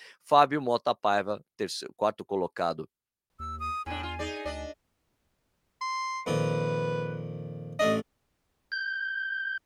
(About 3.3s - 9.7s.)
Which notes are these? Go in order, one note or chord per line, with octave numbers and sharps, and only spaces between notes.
D#2 E6
D#6
E2 A2 D4 G#5
F4
D#4 G#4 D5
D2 D4 D5 D#5
C6
F2 A#2 D#3 B4
A1 A3 D4 D#5
G6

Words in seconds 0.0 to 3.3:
Fábio Mota Paiva, terceiro, quarto colocado.